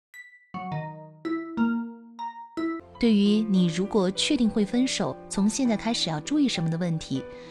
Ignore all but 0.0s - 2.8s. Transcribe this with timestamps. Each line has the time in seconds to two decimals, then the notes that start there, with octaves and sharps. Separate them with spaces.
0.14 B6
0.54 F#3
0.72 D#3
1.25 E4
1.57 A#3
2.19 A#5
2.57 E4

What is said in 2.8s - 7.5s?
对于你如果确定会分手，从现在开始要注意什么的问题，